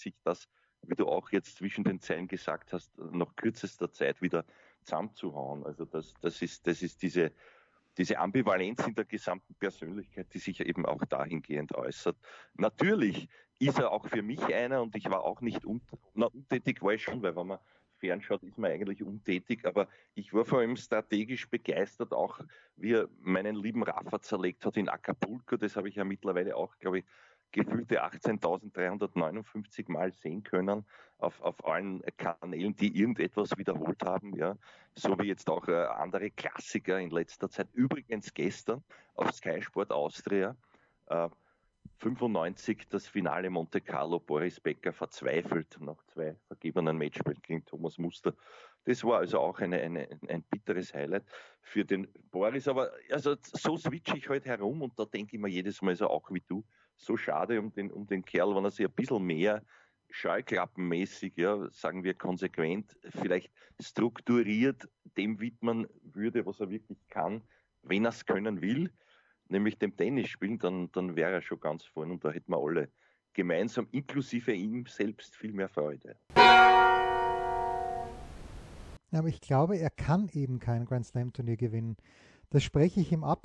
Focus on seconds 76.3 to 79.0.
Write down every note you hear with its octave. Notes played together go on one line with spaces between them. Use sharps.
A#3 F#4 B4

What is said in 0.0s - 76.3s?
sich das, wie du auch jetzt zwischen den Zeilen gesagt hast, nach kürzester Zeit wieder zusammenzuhauen. Also das, das ist, das ist diese, diese Ambivalenz in der gesamten Persönlichkeit, die sich eben auch dahingehend äußert. Natürlich ist er auch für mich einer und ich war auch nicht untätig, ich schon, weil wenn man fernschaut, ist man eigentlich untätig, aber ich war vor allem strategisch begeistert, auch wie er meinen lieben Rafa zerlegt hat in Acapulco, das habe ich ja mittlerweile auch, glaube ich, gefühlte 18.359 Mal sehen können auf, auf allen Kanälen, die irgendetwas wiederholt haben, ja, so wie jetzt auch äh, andere Klassiker in letzter Zeit. Übrigens gestern auf Sky Sport Austria äh, 95 das Finale Monte Carlo, Boris Becker verzweifelt nach zwei vergebenen Matchspielen gegen Thomas Muster. Das war also auch eine, eine, ein bitteres Highlight für den Boris. Aber also so switche ich heute halt herum und da denke ich mir jedes Mal so auch wie du, so schade um den, um den Kerl, wenn er sich ein bisschen mehr scheuklappenmäßig, ja, sagen wir konsequent, vielleicht strukturiert dem widmen würde, was er wirklich kann, wenn er es können will nämlich dem Tennis spielen, dann, dann wäre er schon ganz vorne und da hätten wir alle gemeinsam, inklusive ihm selbst, viel mehr Freude.